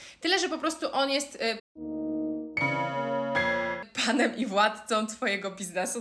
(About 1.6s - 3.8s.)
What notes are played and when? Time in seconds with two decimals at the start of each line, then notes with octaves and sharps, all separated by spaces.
1.77 D2 A#3 D#4
2.57 C#3 E3 C4 D5 C#7
2.92 A#3 C#5
3.35 F2 G#6 C7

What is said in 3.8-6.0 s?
panem i władcą Twojego biznesu.